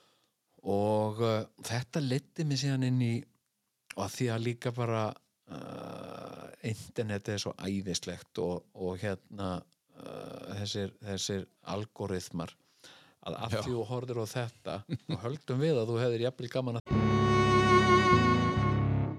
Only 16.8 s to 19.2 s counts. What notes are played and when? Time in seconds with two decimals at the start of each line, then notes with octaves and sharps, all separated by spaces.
16.91 C#2 G#2 A3 F#4
18.11 E2 A2 B3
18.56 C#2 G#2